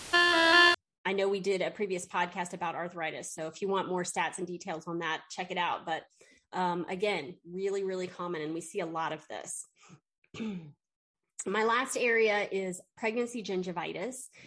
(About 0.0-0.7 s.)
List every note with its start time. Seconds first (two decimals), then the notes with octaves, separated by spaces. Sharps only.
0.13 F4
0.33 E4
0.53 F4